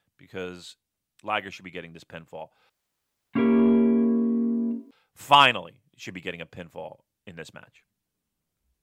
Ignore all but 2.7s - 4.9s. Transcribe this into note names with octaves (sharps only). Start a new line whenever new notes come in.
A#3 C#4 E4 G4 A#4